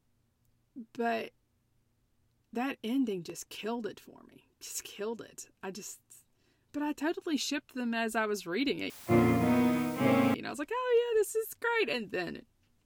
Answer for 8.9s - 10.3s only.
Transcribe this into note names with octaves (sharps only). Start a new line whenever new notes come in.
F2 A#2 D3 A#3 C#4 F4
D#3 B3 D#4 E4
G#2 C3 A3 A#3 C4 C#4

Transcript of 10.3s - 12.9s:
You know, I was like, "Oh yeah, this is great," and then it